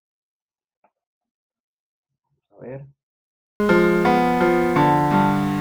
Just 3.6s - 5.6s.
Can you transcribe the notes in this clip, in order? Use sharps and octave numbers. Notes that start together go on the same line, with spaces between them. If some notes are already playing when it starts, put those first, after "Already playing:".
Already playing: G#3
F3
B3
F3
D3
G2